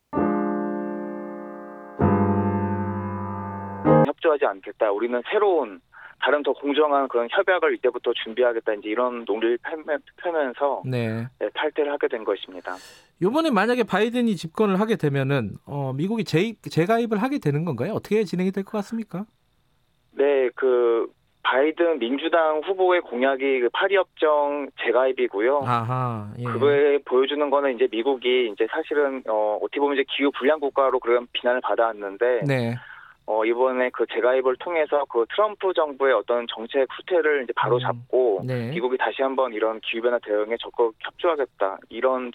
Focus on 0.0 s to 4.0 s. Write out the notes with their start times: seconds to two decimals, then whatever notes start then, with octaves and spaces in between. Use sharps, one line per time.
0.13 F3 G#3 D4
1.99 G2 F3 G#3
3.85 D#3 A#3 D#4 G#4 C5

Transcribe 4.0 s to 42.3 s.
협조하지 않겠다. 우리는 새로운 다른 더 공정한 그런 협약을 이때부터 준비하겠다 이제 이런 논리를 펴면서 네. 네, 탈퇴를 하게 된 것입니다. 이번에 만약에 바이든이 집권을 하게 되면은 어, 미국이 재입, 재가입을 하게 되는 건가요? 어떻게 진행이 될것 같습니까? 네, 그 바이든 민주당 후보의 공약이 그 파리협정 재가입이고요. 아하, 예. 그거에 보여주는 거는 이제 미국이 이제 사실은 어 어떻게 보면 이제 기후 불량 국가로 그런 비난을 받아왔는데 네. 어 이번에 그 재가입을 통해서 그 트럼프 정부의 어떤 정책 후퇴를 이제 바로 음, 잡고 음, 네. 미국이 다시 한번 이런 기후 변화 대응에 적극 협조하겠다 이런